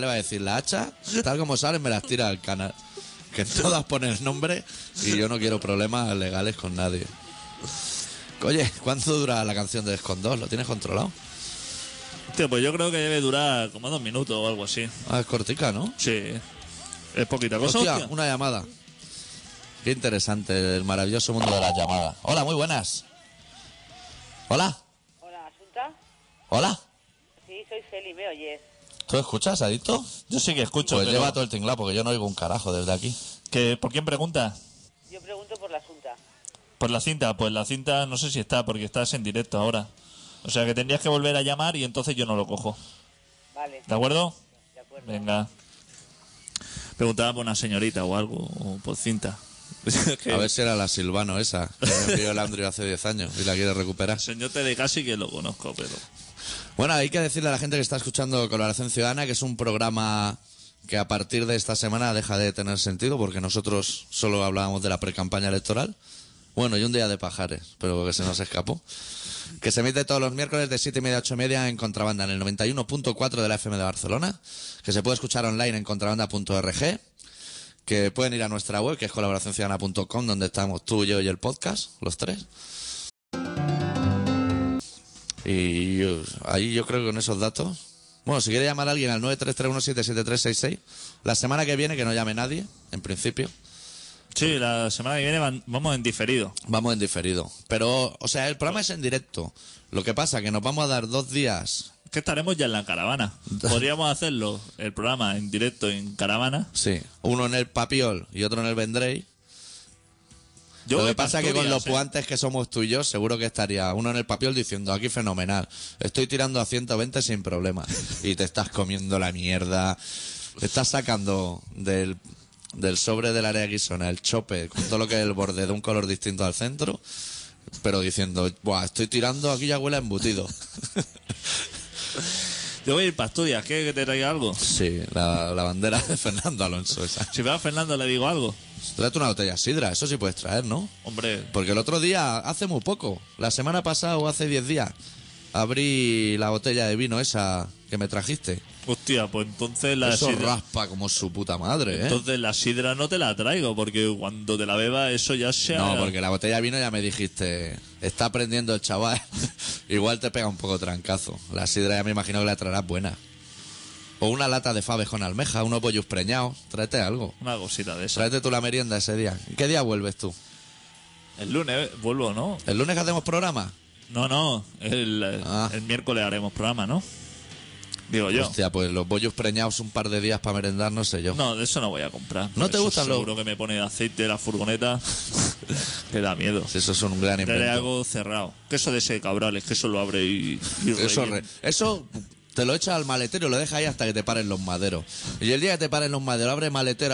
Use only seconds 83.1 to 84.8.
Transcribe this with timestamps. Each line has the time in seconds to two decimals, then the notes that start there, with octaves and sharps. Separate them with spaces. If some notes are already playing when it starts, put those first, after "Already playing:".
83.33 F3 C4
83.45 D4
83.57 D3
83.68 F4
83.80 G2 D4
83.95 C4
84.03 G2
84.11 B3
84.26 D3 C4
84.50 D2